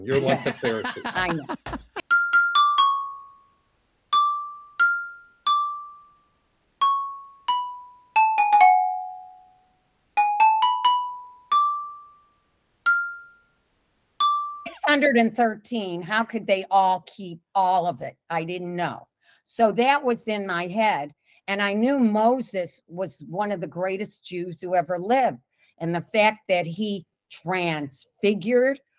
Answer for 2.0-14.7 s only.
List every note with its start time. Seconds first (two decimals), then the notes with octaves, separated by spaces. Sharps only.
2.11 F6
2.33 F6
2.55 D6
2.78 C#6
4.13 D6
4.80 F6
5.47 D6
6.81 C#6
7.48 B5
8.16 A5
8.38 G#5
8.53 G#5
8.61 F#5
10.17 G#5
10.40 A5
10.62 B5
10.85 B5
11.52 D6
12.86 F6
14.20 D6